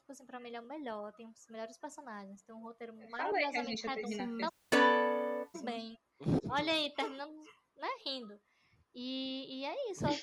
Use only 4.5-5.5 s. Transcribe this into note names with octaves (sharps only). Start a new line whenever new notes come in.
B3 C#4 A4 B4 D5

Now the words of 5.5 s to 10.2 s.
também. Olha aí, terminando, né, rindo. E, e é isso, acho